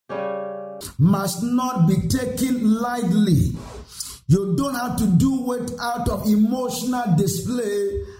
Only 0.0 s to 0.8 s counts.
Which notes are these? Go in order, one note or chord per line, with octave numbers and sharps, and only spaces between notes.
C#3 G3 C#4 G4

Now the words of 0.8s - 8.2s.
must not be taken lightly. You don't have to do it out of emotional display